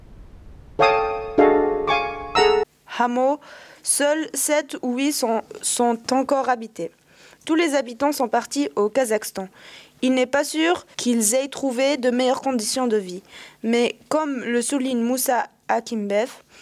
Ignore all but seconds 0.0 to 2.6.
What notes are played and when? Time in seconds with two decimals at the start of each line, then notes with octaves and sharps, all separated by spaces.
0.79 A4 C#5 F5 G5 A5 D#6
1.38 D4 F#4 G#4 A4 D#5 F5
1.88 F5 G#5 C#6 D6
2.35 G#4 A4 F#5 A#5 E6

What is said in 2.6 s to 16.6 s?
hameaux, seules 7 ou 8 sont, sont encore habitées. Tous les habitants sont partis au Kazakhstan. Il n'est pas sûr qu'ils aient trouvé de meilleures conditions de vie. Mais comme le souligne Moussa Hakimbev,